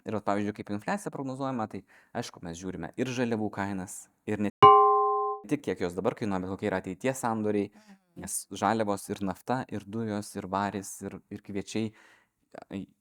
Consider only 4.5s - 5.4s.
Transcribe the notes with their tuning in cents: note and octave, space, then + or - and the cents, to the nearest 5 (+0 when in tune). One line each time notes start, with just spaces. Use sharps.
G#4 +0 G5 +0 C6 +0